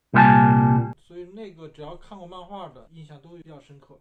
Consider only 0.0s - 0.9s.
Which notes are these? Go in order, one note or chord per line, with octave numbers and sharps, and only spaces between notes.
C2 A#2 G3 E4 G#5 A5